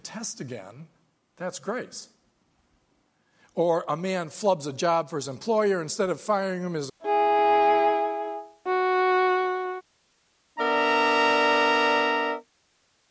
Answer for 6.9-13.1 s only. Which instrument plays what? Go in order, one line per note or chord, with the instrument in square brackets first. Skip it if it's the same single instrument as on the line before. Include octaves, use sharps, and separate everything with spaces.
[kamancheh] E4 G#4
F#4
[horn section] B3 D4 A#4 D5 E5 A#5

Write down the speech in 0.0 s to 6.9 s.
test again, that's grace. Or a man flubs a job for his employer. Instead of firing him, his